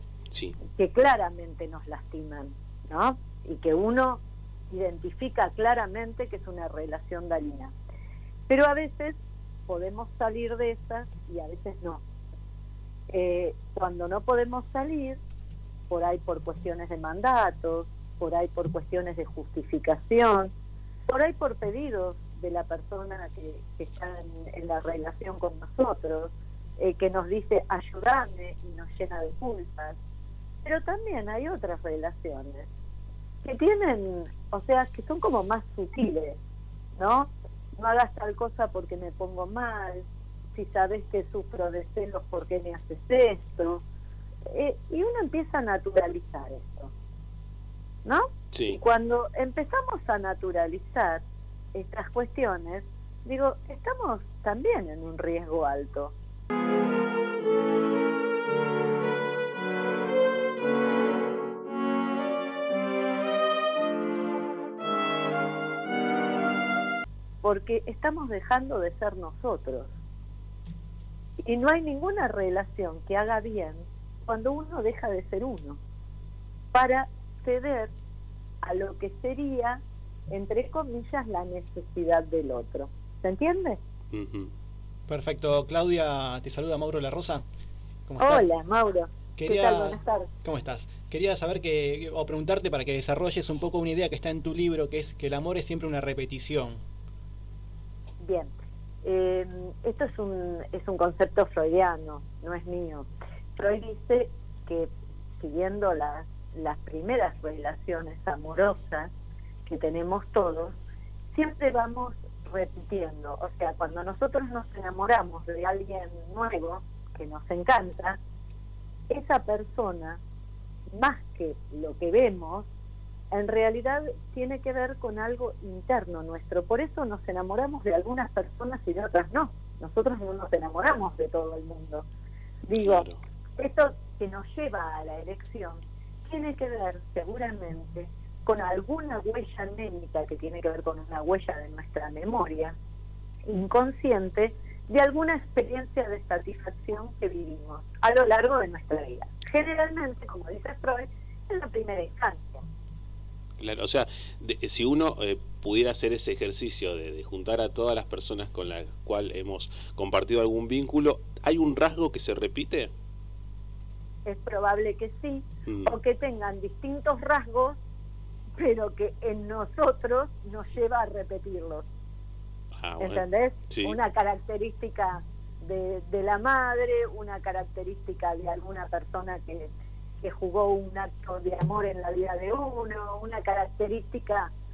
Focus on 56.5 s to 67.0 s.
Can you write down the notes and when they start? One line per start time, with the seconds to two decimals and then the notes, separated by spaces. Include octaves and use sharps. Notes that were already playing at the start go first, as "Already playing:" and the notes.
Already playing: F3 G#3 B3 G#4
56.89 A#4
57.42 E3 A3 C#4 A4
57.96 A#4
58.47 D3 F#3 A3
59.01 B4
59.54 D3 F#3 A#3 B4
60.06 C5
60.59 D3 F#3 A#3 C#4 B4
61.65 F#3 A#3 C#4
62.17 D5
62.70 G3 C4
63.23 D#5
63.76 F3 A3 D4
64.81 D#3 G#3 C#4 E5
65.35 F5
65.87 D#3 G3 B3 D4 F#5
66.40 F5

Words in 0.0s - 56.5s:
Sí, que claramente nos lastiman, ¿no? Y que uno identifica claramente que es una relación dañina. Pero a veces podemos salir de esas y a veces no. Eh, cuando no podemos salir, por ahí por cuestiones de mandatos, por ahí por cuestiones de justificación, por ahí por pedidos de la persona que, está en, en la relación con nosotros, eh, que nos dice ayúdame y nos llena de culpas. Pero también hay otras relaciones que tienen, o sea, que son como más sutiles, ¿no? No hagas tal cosa porque me pongo mal, si sabes que sufro de celos, ¿por qué me haces esto? Eh, y uno empieza a naturalizar esto, ¿no? sí. Y cuando empezamos a naturalizar estas cuestiones, digo, estamos también en un riesgo alto,